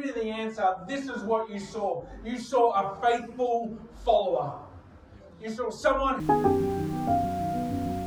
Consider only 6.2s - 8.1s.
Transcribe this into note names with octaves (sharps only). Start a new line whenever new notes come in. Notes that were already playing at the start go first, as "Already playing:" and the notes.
Already playing: D#3
B3 G#4 G#5
F#2 G4 G5
F#3
D#3
B3
F#2 F5
F#3
D#3
B3
F#2
F#3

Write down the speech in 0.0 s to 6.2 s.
you the answer. This is what you saw. You saw a faithful follower. You saw someone